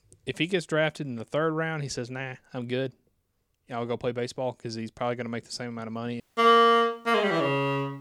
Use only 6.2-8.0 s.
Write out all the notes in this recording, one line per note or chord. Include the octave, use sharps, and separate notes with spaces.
A#3
A#3
G#3
G3
E3
C#3